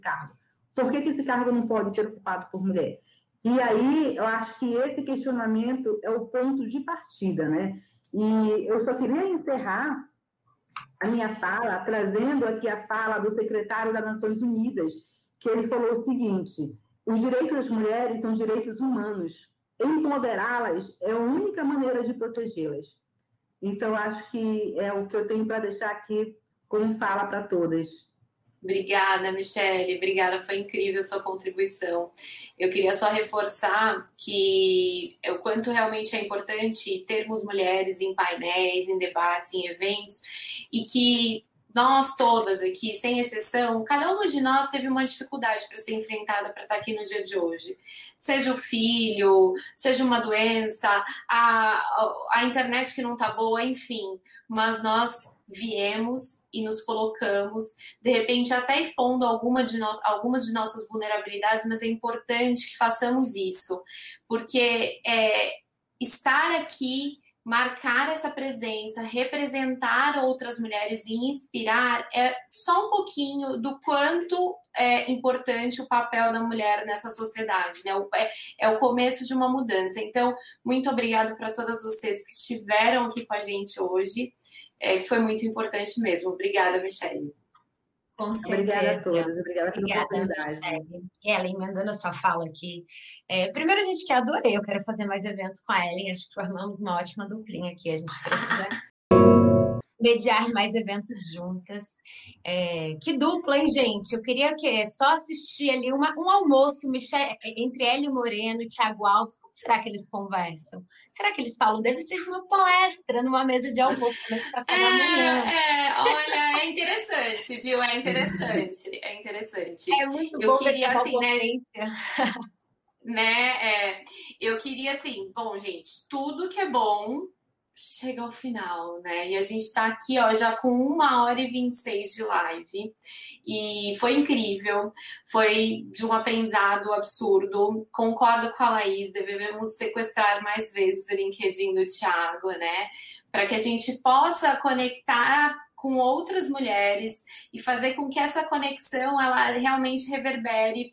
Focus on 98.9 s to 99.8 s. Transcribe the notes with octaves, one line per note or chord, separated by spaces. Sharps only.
G1 A#2 F#3 C4 E4 C#5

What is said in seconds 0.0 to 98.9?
cargo? Por que, que esse cargo não pode ser ocupado por mulher? E aí, eu acho que esse questionamento é o ponto de partida, né? E eu só queria encerrar a minha fala trazendo aqui a fala do secretário das Nações Unidas, que ele falou o seguinte: os direitos das mulheres são direitos humanos. Empoderá-las é a única maneira de protegê-las. Então, acho que é o que eu tenho para deixar aqui como fala para todas. Obrigada, Michele. Obrigada, foi incrível sua contribuição. Eu queria só reforçar que o quanto realmente é importante termos mulheres em painéis, em debates, em eventos, e que nós todas aqui, sem exceção, cada uma de nós teve uma dificuldade para ser enfrentada para estar aqui no dia de hoje. Seja o filho, seja uma doença, a, a internet que não está boa, enfim. Mas nós viemos e nos colocamos, de repente até expondo alguma de nós, algumas de nossas vulnerabilidades, mas é importante que façamos isso, porque é, estar aqui marcar essa presença, representar outras mulheres e inspirar é só um pouquinho do quanto é importante o papel da mulher nessa sociedade, né? É, é o começo de uma mudança. Então, muito obrigado para todas vocês que estiveram aqui com a gente hoje. É, foi muito importante mesmo. Obrigada, Michelle. Com Obrigada a todos, obrigada pela obrigada, oportunidade. Ellen, emendando a sua fala aqui. É, primeiro, a gente que adorei, eu quero fazer mais eventos com a Ellen, acho que formamos uma ótima duplinha aqui, a gente precisa